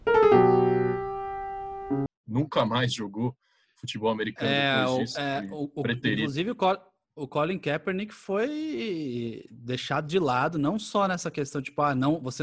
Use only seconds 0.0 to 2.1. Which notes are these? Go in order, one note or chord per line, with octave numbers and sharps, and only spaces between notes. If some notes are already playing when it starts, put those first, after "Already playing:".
A#4
A4
G#4
B2 F#3 G4
C#3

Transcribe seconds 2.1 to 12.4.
nunca mais jogou futebol americano é, depois disso. É, o, o, inclusive, o, Col o Colin Kaepernick foi deixado de lado, não só nessa questão, tipo, ah, não, você